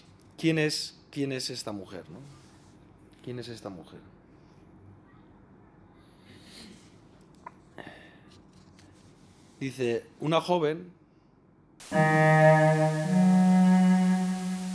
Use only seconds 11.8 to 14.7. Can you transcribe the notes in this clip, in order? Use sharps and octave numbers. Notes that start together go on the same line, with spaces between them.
D#3
F#3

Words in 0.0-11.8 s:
¿quién es, ¿quién es esta mujer? No? ¿Quién es esta mujer? Dice, una joven